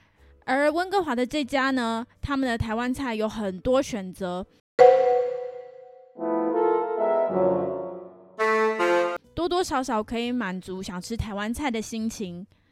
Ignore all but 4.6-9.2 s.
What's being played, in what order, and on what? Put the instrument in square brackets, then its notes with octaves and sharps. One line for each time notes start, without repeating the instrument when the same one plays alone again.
[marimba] B4 C5 F#5
[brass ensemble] F3 A3 B3 E4
F4 A4 A#4
G#3 B3 A#4 E5
F#2 A#2 D3 F3 F#3
[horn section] A3
F3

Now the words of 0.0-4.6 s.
而温哥华的这家呢，他们的台湾菜有很多选择，